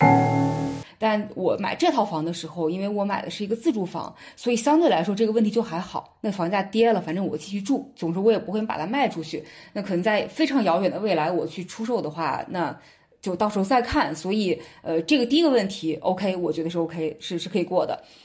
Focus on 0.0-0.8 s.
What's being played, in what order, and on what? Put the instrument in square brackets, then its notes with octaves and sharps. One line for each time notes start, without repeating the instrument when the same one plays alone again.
[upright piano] D#1 C#4 F#5 G#5 A5 C7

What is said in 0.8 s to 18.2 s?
但我买这套房的时候，因为我买的是一个自住房，所以相对来说这个问题就还好。那房价跌了，反正我继续住，总之我也不会把它卖出去。那可能在非常遥远的未来我去出售的话，那就到时候再看。所以，呃，这个第一个问题，OK，我觉得是 OK，是是可以过的。